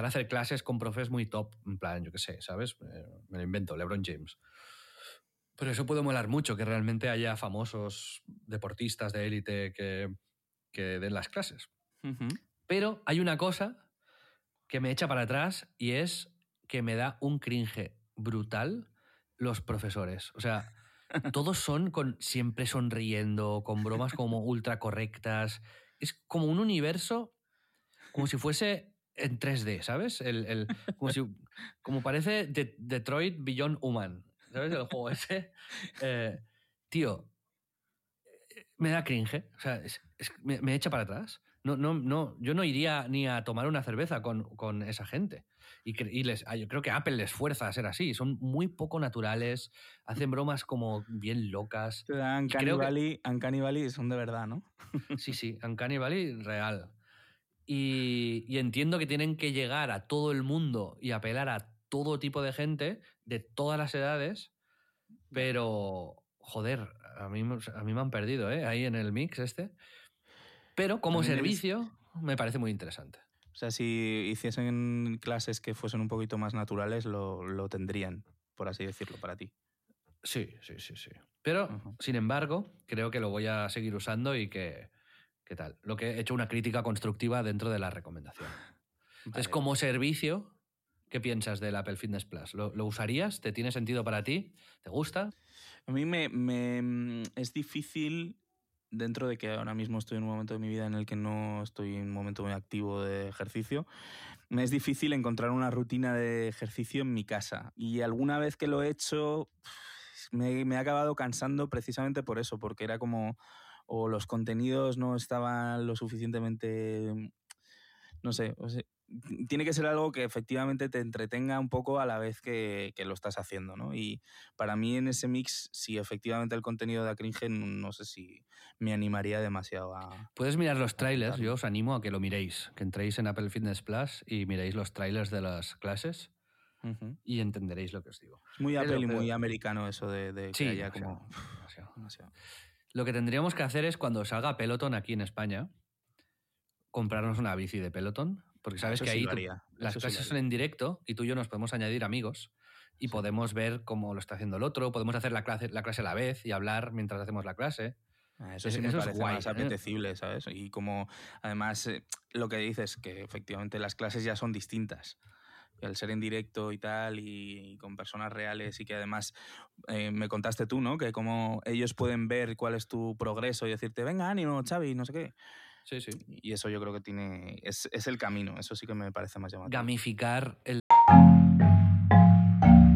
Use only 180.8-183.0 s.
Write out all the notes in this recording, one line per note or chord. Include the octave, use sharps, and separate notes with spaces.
A#5
F#2 C#3 F3 A3 C4 G#5
G2 E3 G#3
G#2 F3 G#3
D2 D3 F3 A#3 G5